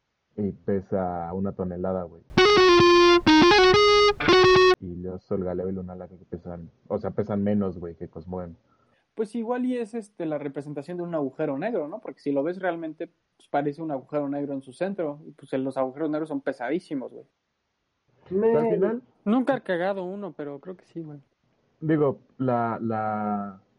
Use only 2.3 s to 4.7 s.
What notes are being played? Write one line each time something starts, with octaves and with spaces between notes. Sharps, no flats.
F#4
G#4
F#4
F4
F4
D#4
F4
G#4
F#4
G#4
F4
F#4
F#4
F#4